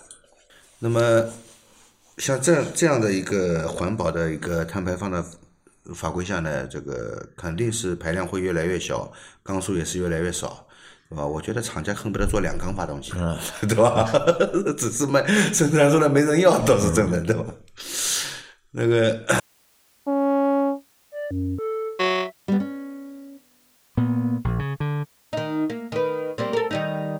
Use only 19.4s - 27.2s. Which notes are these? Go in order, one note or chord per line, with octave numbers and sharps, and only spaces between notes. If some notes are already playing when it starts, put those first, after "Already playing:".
C#4
D5
F#2
A4
F#3 E5
G3 B3
C#4
A#2 B3
A#1
C#3
D3
D#3 D#4
A#3
D#3 B4
G3 A#3 C4
A4 A#4
D#3 G3 D#4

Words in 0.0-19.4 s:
那么像这样这样的一个环保的一个碳排放的法规下呢，这个肯定是排量会越来越小，缸数也是越来越少，对吧？我觉得厂家恨不得做两缸发动机，对吧？只是卖生产出来没人要倒是真的，对吧？那个，